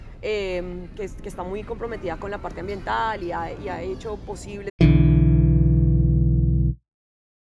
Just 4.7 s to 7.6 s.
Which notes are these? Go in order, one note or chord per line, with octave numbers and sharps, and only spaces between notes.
B1 D3 E3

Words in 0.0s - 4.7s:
em, que, está muy comprometida con la parte ambiental y ha, y ha hecho posible